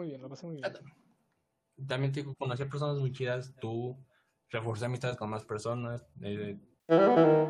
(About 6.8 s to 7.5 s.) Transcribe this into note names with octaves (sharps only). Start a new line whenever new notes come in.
E3
G3
B3
E3
D#3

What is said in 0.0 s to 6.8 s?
muy bien, la pasé muy bien. También te digo, conocí a personas muy chidas, tú reforcé amistades con más personas, eh,